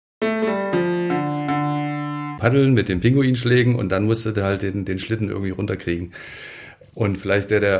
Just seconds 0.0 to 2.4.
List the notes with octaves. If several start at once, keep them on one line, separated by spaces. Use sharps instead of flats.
A3
A3
G3
F3
D3
D3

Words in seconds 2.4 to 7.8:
paddeln mit den Pinguinschlägen und dann musst du halt den, den Schlitten irgendwie runterkriegen. Und vielleicht der, der.